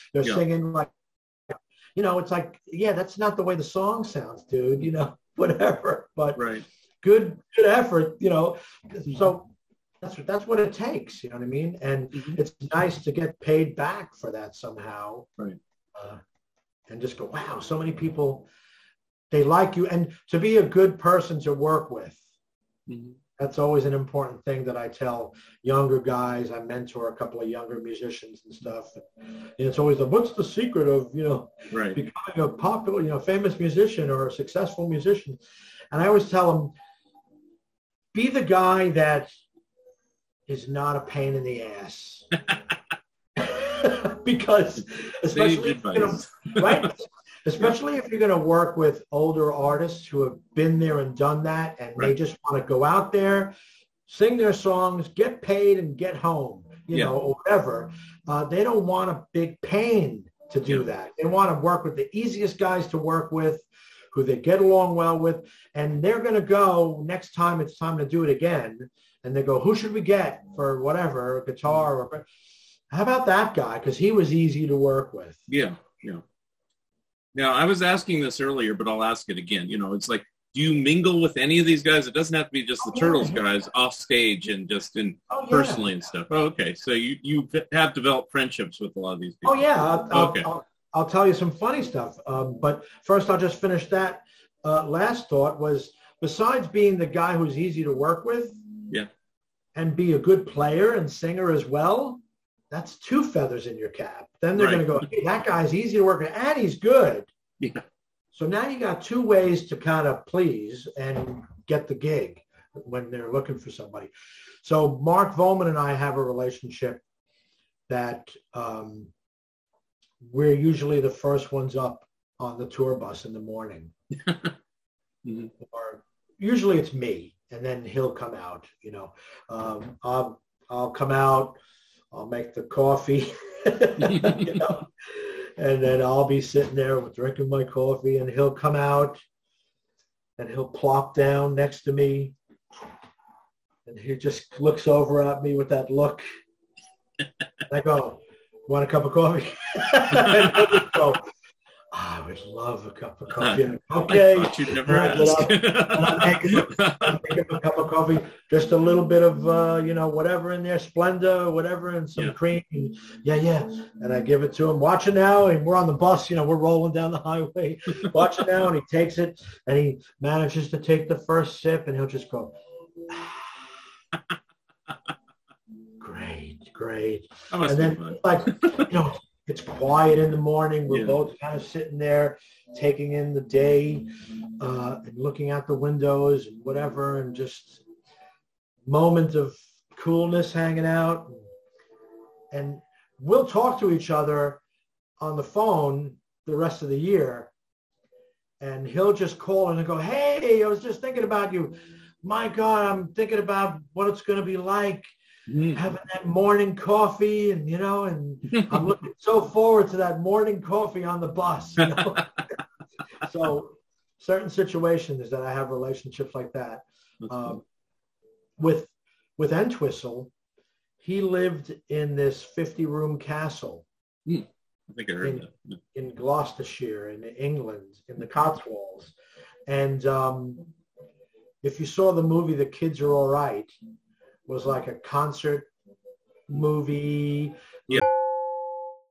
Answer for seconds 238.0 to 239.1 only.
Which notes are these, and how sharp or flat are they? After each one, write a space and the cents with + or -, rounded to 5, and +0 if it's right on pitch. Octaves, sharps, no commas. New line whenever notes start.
C5 +0 A5 -45